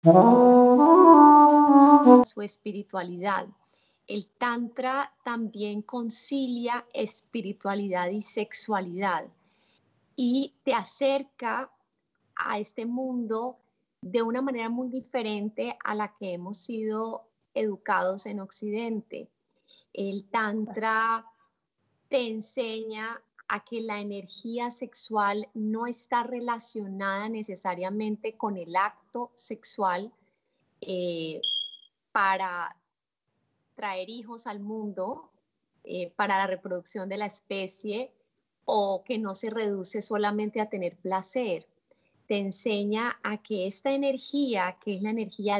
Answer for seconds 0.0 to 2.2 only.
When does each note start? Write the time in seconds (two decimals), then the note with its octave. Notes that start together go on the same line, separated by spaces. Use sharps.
0.04 E3
0.13 F#3
0.22 A#3
0.31 B3
0.77 D4
0.86 E4
0.95 F#4
1.04 E4
1.14 D4
1.50 D4
1.68 C#4
1.86 D4
2.04 B3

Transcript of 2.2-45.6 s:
su espiritualidad. El Tantra también concilia espiritualidad y sexualidad y te acerca a este mundo de una manera muy diferente a la que hemos sido educados en Occidente. El Tantra te enseña a que la energía sexual no está relacionada necesariamente con el acto sexual, eh, para traer hijos al mundo, eh, para la reproducción de la especie, o que no se reduce solamente a tener placer. Te enseña a que esta energía, que es la energía